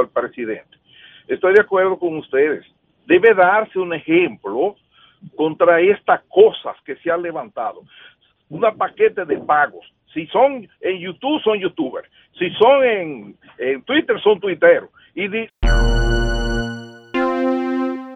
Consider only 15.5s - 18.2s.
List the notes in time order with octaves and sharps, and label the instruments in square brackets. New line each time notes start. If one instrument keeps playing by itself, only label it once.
[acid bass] E1 [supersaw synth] A#2 F#6
[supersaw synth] C4 [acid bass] F4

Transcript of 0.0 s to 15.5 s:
al presidente, estoy de acuerdo con ustedes. Debe darse un ejemplo contra estas cosas que se han levantado. Una paquete de pagos. Si son en YouTube, son youtubers. Si son en, en Twitter, son tuiteros. Y di-